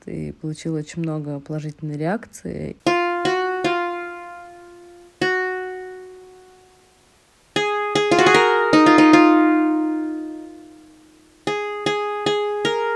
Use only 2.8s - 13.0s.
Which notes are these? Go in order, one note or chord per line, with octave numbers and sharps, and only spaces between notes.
F4
F#4
F4
F#4
G#4
G#4
F4
F#4
G#4
A#4
D#4
F4
D#4
F4
G#4
G#4
G#4
A#4